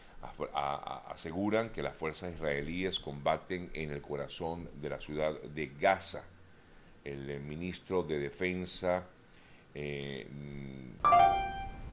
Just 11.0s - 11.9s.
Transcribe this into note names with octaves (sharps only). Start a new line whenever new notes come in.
D6
F5
G5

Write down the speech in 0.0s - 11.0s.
aseguran que las fuerzas israelíes combaten en el corazón de la ciudad de Gaza. El, eh, ministro de Defensa, eh,